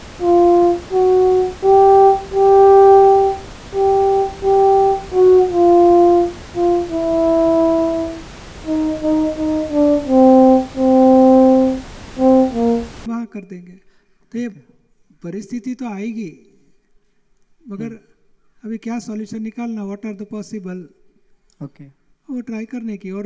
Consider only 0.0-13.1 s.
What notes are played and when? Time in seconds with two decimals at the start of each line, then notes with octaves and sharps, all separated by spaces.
0.22 F4
0.92 F#4
1.64 G4
2.34 G4
3.74 G4
4.44 G4
5.14 F#4
5.50 F4
6.56 F4
6.91 E4
8.66 D#4
9.02 D#4
9.37 D#4
9.72 D4
10.07 C4
10.77 C4
12.18 C4
12.53 A#3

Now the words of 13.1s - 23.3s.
वहाँ कर देंगे। तो ये परिस्थिति तो आएगी। मगर अभी क्या सॉल्यूशन निकालना? What are the possible okay वो ट्राई करने की। और